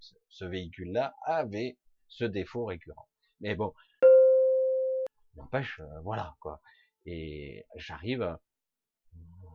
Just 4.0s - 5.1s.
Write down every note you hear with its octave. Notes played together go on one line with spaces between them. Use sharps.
C5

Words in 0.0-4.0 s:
que ce véhicule-là avait ce défaut récurrent. Mais bon,